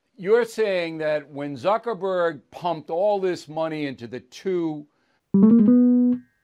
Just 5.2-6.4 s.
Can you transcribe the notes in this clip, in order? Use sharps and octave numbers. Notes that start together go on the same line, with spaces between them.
G3
A3
A#3
G#3
B3